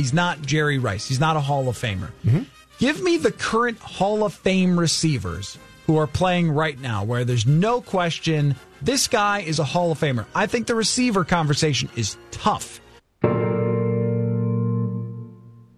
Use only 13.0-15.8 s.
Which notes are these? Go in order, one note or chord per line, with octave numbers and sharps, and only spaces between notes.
A#2 F#3 F4 A4 A#4 D5